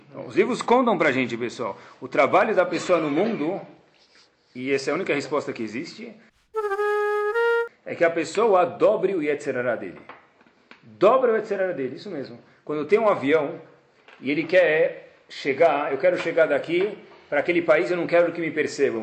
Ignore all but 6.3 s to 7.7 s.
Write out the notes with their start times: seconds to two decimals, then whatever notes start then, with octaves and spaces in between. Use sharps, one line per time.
6.55 A4
6.62 G#4
6.70 G4
6.77 G#4
7.33 A#4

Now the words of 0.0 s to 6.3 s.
Então, os livros contam para a gente, pessoal. O trabalho da pessoa no mundo, e essa é a única resposta que existe,